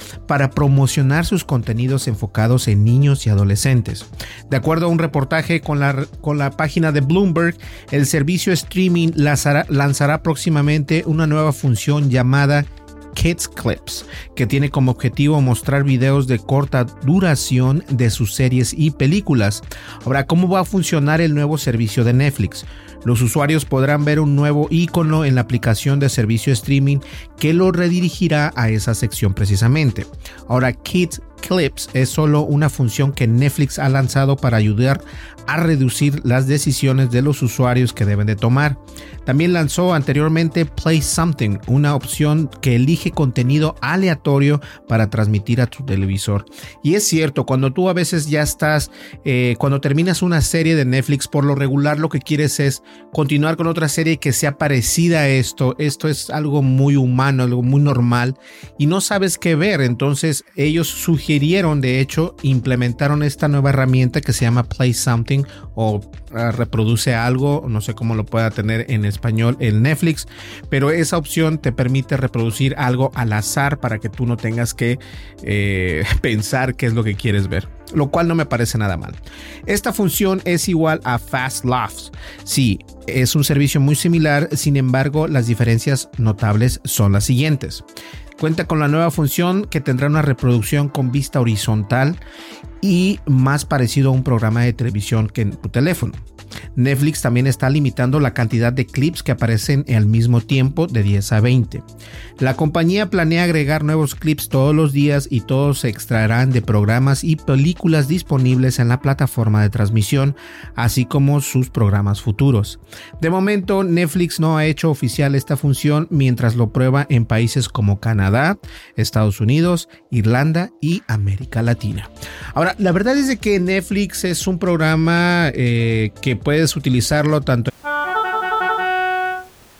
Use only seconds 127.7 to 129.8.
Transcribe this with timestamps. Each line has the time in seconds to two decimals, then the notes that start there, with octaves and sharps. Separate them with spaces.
127.85 D4
128.06 F#4
128.15 A4
128.24 F#4
128.33 A4
128.42 F#4
128.51 A4
128.60 F#4
128.69 A4
128.78 F#4